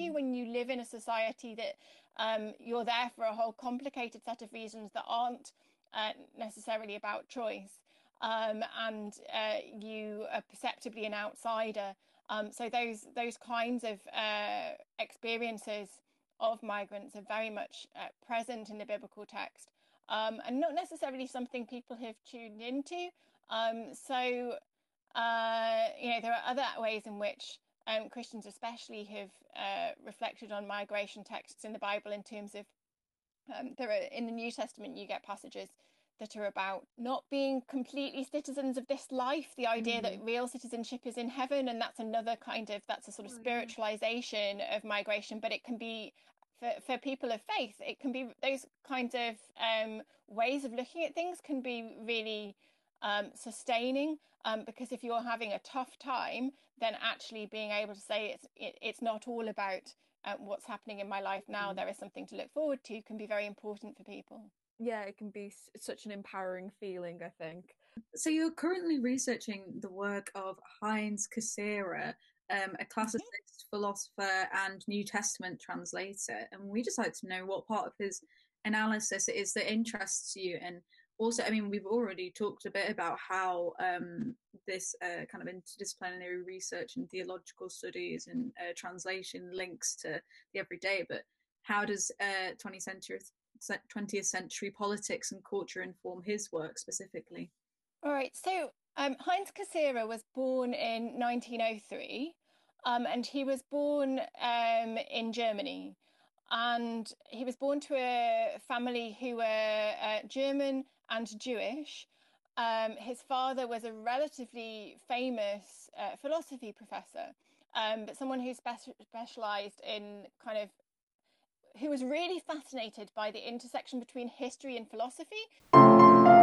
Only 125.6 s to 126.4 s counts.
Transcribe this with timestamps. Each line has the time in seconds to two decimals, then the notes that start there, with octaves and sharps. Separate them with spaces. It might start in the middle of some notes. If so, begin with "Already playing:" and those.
125.73 C3 F3 A3 C#4 C6
125.99 C6
126.26 F5